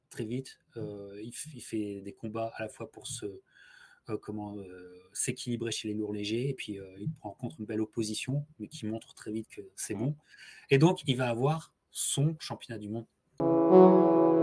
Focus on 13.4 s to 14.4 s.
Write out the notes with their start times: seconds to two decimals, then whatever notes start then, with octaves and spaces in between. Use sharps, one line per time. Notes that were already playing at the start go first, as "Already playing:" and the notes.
Already playing: C#3 E3
13.71 F#3